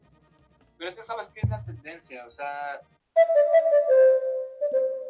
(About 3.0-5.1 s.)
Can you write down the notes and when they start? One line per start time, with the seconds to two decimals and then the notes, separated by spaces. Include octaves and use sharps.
3.16 E5
3.35 D5
3.53 E5
3.71 D5
3.89 C5
4.61 D5
4.73 C5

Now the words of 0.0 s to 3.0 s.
Pero es que sabes qué es la tendencia, o sea,